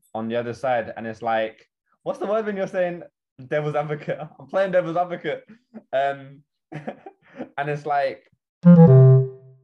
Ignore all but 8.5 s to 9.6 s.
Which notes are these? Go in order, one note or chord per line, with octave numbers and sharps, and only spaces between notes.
F3
E3
C3